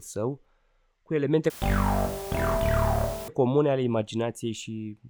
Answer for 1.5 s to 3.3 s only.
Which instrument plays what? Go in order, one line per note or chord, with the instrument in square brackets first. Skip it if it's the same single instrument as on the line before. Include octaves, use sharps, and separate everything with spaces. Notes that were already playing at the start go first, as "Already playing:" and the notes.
[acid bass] G1 [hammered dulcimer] G3
[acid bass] E1 [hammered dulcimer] A3 E4
[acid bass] D1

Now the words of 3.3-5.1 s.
comune ale imaginației și